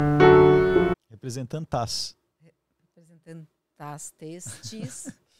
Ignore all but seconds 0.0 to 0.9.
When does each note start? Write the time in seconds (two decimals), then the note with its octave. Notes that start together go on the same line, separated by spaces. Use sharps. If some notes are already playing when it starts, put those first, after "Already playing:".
Already playing: D3
0.20 F#2 F#4 A4
0.48 F#2
0.76 F3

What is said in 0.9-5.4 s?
Representantas. Representantes, testes.